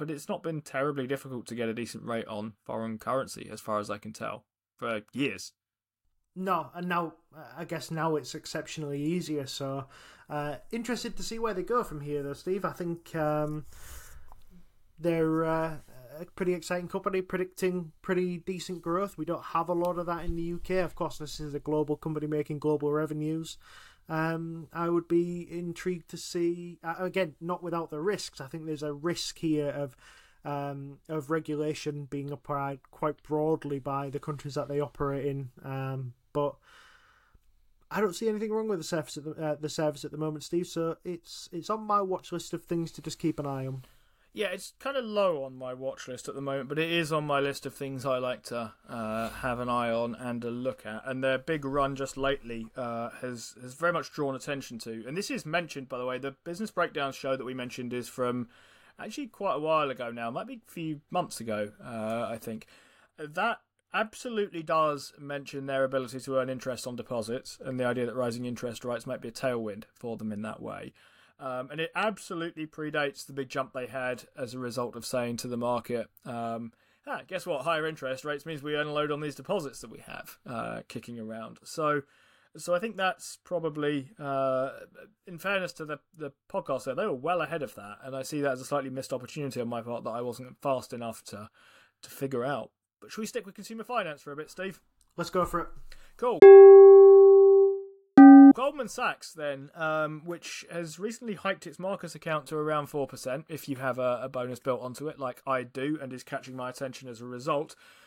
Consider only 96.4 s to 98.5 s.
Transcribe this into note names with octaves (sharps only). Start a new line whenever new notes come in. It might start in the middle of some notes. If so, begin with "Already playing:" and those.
G4
C#4